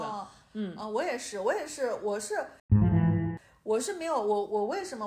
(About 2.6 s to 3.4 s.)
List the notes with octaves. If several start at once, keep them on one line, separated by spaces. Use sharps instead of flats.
G#2
F3
E3